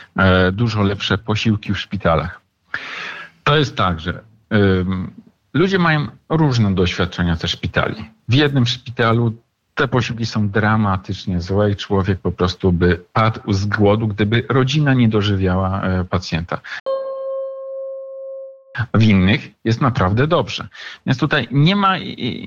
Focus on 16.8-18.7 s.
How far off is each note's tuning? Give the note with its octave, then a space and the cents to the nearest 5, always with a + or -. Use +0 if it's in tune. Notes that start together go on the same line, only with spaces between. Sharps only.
C5 +45